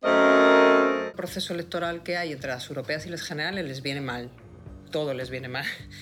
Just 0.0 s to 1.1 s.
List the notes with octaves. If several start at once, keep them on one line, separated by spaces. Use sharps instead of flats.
F#2 A3 C4 A#4 D#5